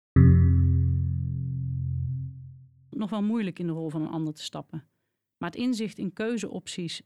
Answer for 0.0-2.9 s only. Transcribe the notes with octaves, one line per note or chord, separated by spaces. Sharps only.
F2 C3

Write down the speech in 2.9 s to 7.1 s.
het nog wel moeilijk in de rol van een ander te stappen. Maar het inzicht in keuzeopties